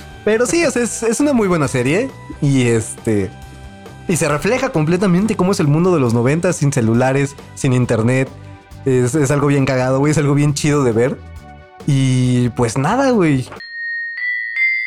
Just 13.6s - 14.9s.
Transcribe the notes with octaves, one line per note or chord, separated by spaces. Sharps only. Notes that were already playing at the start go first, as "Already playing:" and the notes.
Already playing: A#6
B6
C7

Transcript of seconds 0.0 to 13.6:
Pero sí, o sea, es, es una muy buena serie. Y este. Y se refleja completamente cómo es el mundo de los 90 sin celulares, sin internet. Es, es algo bien cagado, güey. Es algo bien chido de ver. Y pues nada, güey.